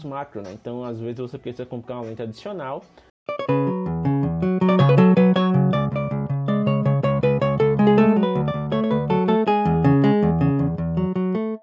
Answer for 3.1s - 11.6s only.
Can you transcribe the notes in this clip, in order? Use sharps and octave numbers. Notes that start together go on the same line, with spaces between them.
D5
C#5
C#3 B4
F#3
E2
C#3
E2
F#3
F#3
D5
C#3 C#5
B4
F#3 A4
F#3 B4
F#3 C#5
C#3
C#2 D5
C#2 D5
C#2
C#3
G#3 D5
C#3 C#5
C#3 C#5
C#2 C#5
C#2 B4
C#2 C#5
C#2 A4
G#3
G#4
A3 A4
F#3
B4
D2
D5
D2
A3 C#5
C#5
D2 B4
F#3 A4
A3 A4
G#3 G#4
E2
C#3
G#3
E2
C#3
E2
E2
F#3
F#3
A3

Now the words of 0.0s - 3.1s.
macro, né? Então às vezes você precisa comprar uma lente adicional